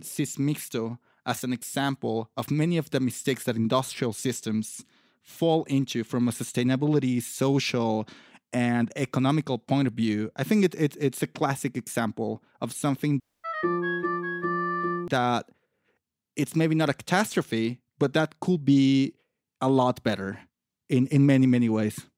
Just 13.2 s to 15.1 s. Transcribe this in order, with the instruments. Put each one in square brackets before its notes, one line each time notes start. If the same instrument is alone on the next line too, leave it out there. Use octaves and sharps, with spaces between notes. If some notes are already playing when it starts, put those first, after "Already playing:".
[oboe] E5
D#5
[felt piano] F3 [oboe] D5
[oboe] C#5
[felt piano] F3 [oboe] D5
[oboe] C#5
[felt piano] F3 [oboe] D5
[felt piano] F3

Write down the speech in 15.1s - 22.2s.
that it's maybe not a catastrophe, but that could be a lot better in, in many, many ways.